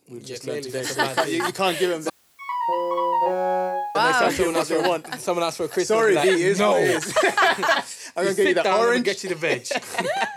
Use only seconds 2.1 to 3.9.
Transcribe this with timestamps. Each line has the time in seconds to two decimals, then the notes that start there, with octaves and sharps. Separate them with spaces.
2.39 C#6
2.49 B5
2.61 A#5
2.68 F3 B5
2.91 C#6
2.97 B5
3.13 A#5
3.21 F3
3.26 F#3 G#5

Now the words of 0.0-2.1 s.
We've Yeah, just learned today. that's a bad you, you can't give them that.